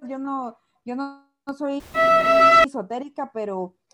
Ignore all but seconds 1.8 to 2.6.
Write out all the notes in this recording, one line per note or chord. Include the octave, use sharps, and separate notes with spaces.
E5
E5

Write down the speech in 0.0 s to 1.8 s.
yo no, yo no, soy